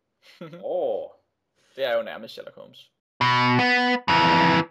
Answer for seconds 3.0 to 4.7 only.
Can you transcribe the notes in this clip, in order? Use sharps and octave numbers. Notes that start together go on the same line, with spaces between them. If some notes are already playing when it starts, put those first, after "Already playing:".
B2
B3
F2 E3